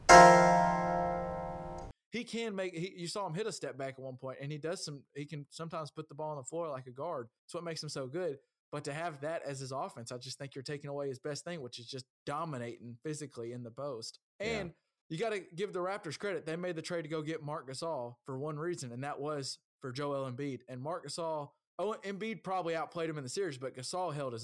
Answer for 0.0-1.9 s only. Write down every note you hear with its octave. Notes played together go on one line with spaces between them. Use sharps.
D#3 F3 E4 F4 A#4 C5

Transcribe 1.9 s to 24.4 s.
he can make. He, you saw him hit a step back at one point, and he does some. He can sometimes put the ball on the floor like a guard. That's what makes him so good. But to have that as his offense, I just think you're taking away his best thing, which is just dominating physically in the post. Yeah. And you got to give the Raptors credit. They made the trade to go get Marc Gasol for one reason, and that was for Joel Embiid. And Marc Gasol, oh, Embiid probably outplayed him in the series, but Gasol held his